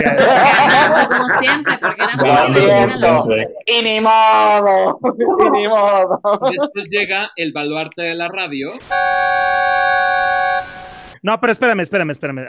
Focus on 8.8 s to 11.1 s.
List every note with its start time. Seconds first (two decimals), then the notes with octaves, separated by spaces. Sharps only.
8.91 C#5 F#5 G5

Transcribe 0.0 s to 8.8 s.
Ganando como siempre, porque era muy. Y ni modo, y ni modo. después llega el baluarte de la radio.